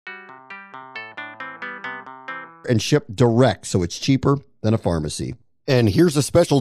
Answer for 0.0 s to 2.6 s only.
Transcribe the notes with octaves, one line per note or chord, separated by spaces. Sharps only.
G3 F#4
C3
G3 G4
C3
A2 A4
A2 D4
E3 C4
G3 B3
C3 B3
C3
E3 C4